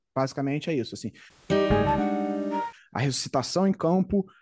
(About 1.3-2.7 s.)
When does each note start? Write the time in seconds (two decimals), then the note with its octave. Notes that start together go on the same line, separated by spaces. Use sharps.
1.50 G3 D#4 G4
1.70 F#1 G#2 A3 G#4
1.86 C#2 D3 A5
1.98 G#3 D4 F#5
2.52 A#5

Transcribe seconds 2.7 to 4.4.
a ressuscitação em campo,